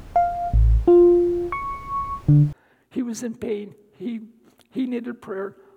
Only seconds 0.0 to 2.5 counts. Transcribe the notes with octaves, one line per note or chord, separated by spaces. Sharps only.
F5
A1
F4
C#6
D3